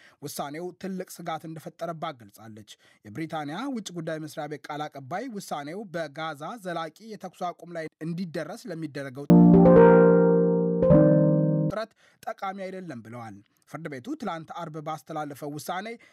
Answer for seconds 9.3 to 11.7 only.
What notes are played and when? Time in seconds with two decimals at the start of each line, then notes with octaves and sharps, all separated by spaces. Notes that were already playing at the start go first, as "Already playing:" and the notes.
Already playing: F3 A#3 D4
9.54 G4
9.65 C5
9.76 A#4
10.83 C5
10.90 D#3 G3 C4 D#4 D5